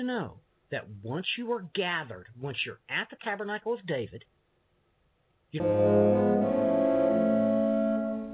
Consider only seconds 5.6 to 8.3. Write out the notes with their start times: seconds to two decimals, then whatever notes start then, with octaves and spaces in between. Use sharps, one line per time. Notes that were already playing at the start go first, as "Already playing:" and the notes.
Already playing: G#2 F3
5.78 G#3
6.08 G#3 B3
6.37 A2 F3 A3 C#4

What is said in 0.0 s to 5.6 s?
to know that once you are gathered, once you're at the tabernacle of David, you